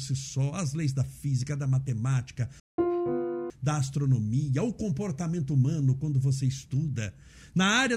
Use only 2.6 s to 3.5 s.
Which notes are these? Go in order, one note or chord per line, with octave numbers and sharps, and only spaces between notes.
F4
B3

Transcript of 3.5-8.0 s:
da astronomia, o comportamento humano quando você estuda. Na área